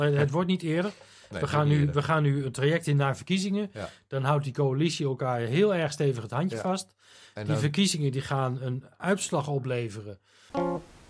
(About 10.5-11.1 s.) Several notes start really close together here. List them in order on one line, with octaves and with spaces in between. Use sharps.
C#4 F3 F4